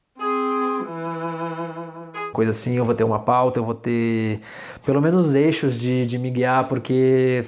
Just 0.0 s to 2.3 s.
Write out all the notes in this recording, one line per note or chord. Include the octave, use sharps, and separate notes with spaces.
C4 G#4
E3
G#4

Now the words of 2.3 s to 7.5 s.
coisa assim, eu vou ter uma pauta, eu vou ter pelo menos eixos de, de me guiar, porque